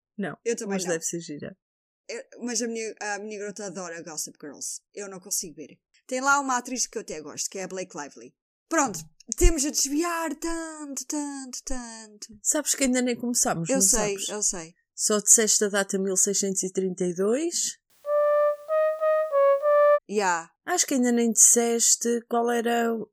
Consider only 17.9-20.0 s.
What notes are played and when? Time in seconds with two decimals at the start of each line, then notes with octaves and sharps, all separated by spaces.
18.07 D5
18.69 D#5
19.00 D#5
19.32 C#5
19.63 D5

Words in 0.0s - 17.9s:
Não, Eu também mas não. deve ser gira. Mas a minha, a minha garota adora Gossip Girls. Eu não consigo ver. Tem lá uma atriz que eu até gosto, que é a Blake Lively. Pronto, temos a desviar tanto, tanto, tanto. Sabes que ainda nem começámos, Eu não sei, sabes? eu sei. Só disseste a data 1632.